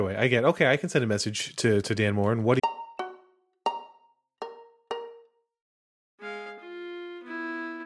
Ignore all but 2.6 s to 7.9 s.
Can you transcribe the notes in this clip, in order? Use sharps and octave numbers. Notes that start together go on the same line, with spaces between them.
A#5
F#4
A#5
A#4
A#4
G#3 F5
F4
B3 E4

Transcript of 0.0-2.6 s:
way. I get, okay, I can send a message to, to Dan Moren, and what do